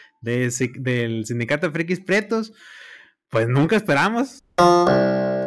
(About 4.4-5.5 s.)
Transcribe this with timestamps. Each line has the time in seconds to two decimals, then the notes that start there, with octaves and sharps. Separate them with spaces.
4.59 F3
4.87 C2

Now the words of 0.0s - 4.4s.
de si- del sindicato de frikis pretos. Pues nunca esperamos,